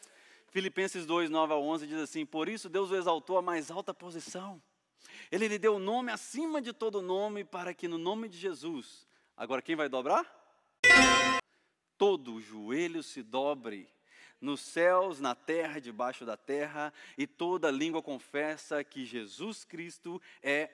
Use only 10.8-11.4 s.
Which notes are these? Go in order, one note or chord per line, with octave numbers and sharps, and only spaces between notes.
B4
F4
C4
C5